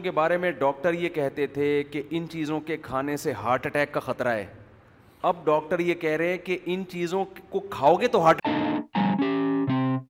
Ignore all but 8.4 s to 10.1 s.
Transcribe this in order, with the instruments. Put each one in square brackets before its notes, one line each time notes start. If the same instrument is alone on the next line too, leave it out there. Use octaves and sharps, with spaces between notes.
[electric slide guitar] A#3 D4 D#4 A4 D#5 A5
D3 F3 G3 B3 G#5 A#5
C#4 G4
C3 C4